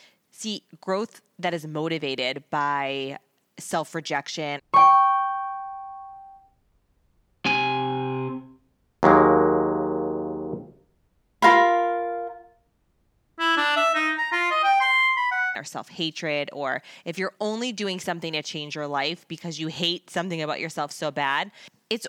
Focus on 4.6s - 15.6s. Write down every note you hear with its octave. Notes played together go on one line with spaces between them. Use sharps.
G5 C#6
C3 G#5
D#2 F#3 G#3 A#3
F4 A#4 F5 B5
E4
D4
E5
D#4
A#5
F4
D#5
G5
C6
B5
F#5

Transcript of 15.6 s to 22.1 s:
or self hatred, or if you're only doing something to change your life because you hate something about yourself so bad, it's